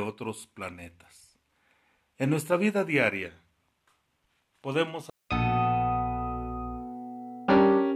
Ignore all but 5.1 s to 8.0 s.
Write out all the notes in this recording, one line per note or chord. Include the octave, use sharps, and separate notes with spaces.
A#1 B2 B3 A4 D#6
G3 C#4 D4 G4 A#4